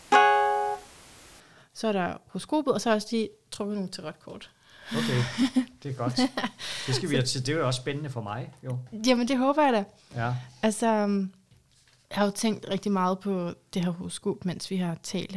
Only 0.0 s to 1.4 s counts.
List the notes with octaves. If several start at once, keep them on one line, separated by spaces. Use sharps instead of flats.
G#4 C#5 F#5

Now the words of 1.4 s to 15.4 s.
Så er der horoskopet, og så er også lige trukket nogle tarotkort. Okay, det er godt. Det, skal vi have til. det er jo også spændende for mig, jo. Jamen, det håber jeg da. Ja, Altså, øhm, jeg har jo tænkt rigtig meget på det her horoskop, mens vi har talt.